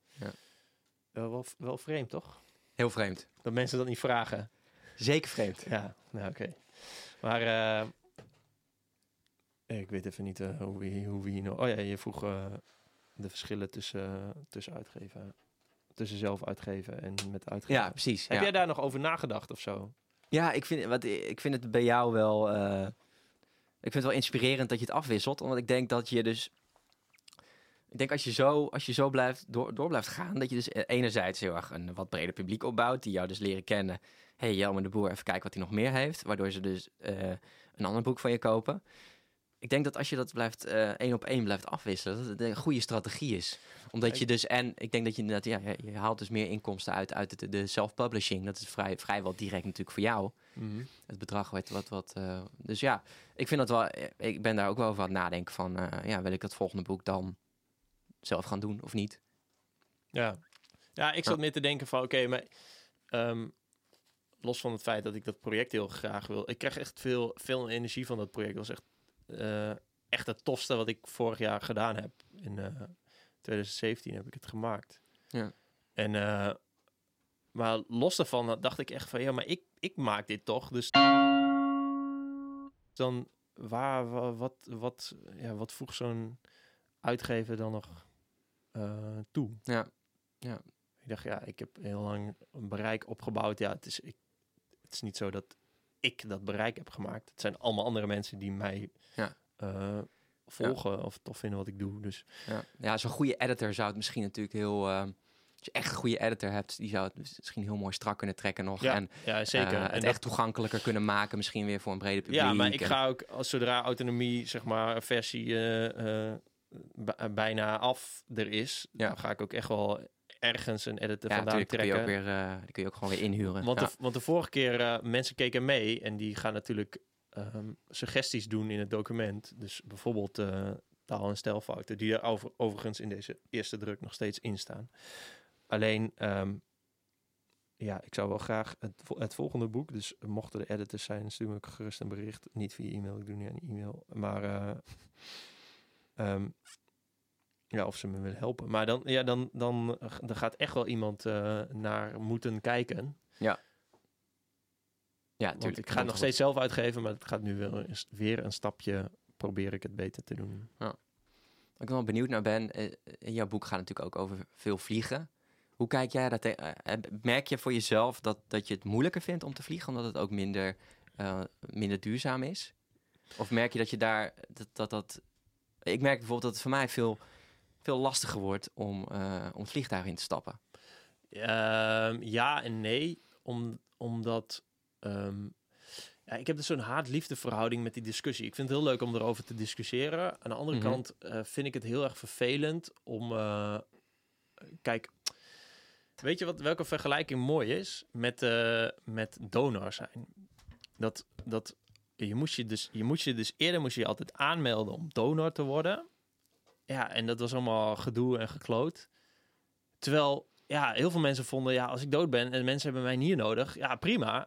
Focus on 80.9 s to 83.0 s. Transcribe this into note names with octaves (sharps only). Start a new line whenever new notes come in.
C#4 F5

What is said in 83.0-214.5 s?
dan waar, wa- wat, wat, ja, wat voegt zo'n uitgever dan nog eh, toe? Ja, Ik dacht, ja, ik heb heel lang een bereik opgebouwd. Ja, het is, ik, het is niet zo dat ik dat bereik heb gemaakt. Het zijn allemaal andere mensen die mij Ja. eh, volgen of tof vinden wat ik doe. Dus ja. ja zo'n goede editor zou het misschien natuurlijk heel, eh, als je echt een goede editor hebt, die zou het misschien heel mooi strak kunnen trekken nog ja, en ja zeker. eh, en het dat- echt toegankelijker kunnen maken, misschien weer voor een brede publiek. ja, maar ik En- ga ook, als zodra autonomie, zeg maar, versie eh, bijna af er is, Ja. dan ga ik ook echt wel ergens een editor ja, vandaan natuurlijk kun je ook trekken. weer, die kun je ook gewoon weer inhuren. Want, ja. de, want de vorige keer, mensen keken mee en die gaan natuurlijk ehm, suggesties doen in het document. Dus bijvoorbeeld eh, taal- en stijlfouten, die er over, overigens in deze eerste druk nog steeds in staan. Alleen, ehm, ja, ik zou wel graag het, het volgende boek, dus mochten er editors zijn, stuur me gerust een bericht. Niet via e-mail, ik doe niet aan e-mail. Maar eh, ehm, ja, of ze me willen helpen. Maar dan, ja, dan, dan, dan gaat echt wel iemand eh, naar moeten kijken. ja, Tuurlijk. ik ga het nog steeds zelf uitgeven, maar het gaat nu weer een stapje. Probeer ik het beter te doen. Wat ik wel benieuwd naar ben, eh, in jouw boek gaat natuurlijk ook over veel vliegen. Hoe kijk jij dat? eh, eh, merk je voor jezelf dat, dat je het moeilijker vindt om te vliegen, omdat het ook minder, eh, minder duurzaam is? Of merk je dat je daar, dat, dat, dat... Ik merk bijvoorbeeld dat het voor mij veel, veel lastiger wordt om, eh om het vliegtuig in te stappen. Ehm, ja en nee, om, omdat ehm, ja, ik heb dus zo'n haat-liefde verhouding met die discussie. Ik vind het heel leuk om erover te discussiëren. Aan de andere Mhm. kant eh, vind ik het heel erg vervelend om. eh, kijk, weet je wat, welke vergelijking mooi is met, eh, met donor zijn? Dat, dat je moest je dus, je moest je dus eerder moest je je altijd aanmelden om donor te worden. Ja, en dat was allemaal gedoe en gekloot. Terwijl, ja, heel veel mensen vonden, ja, als ik dood ben en mensen hebben mij hier nodig, ja, prima.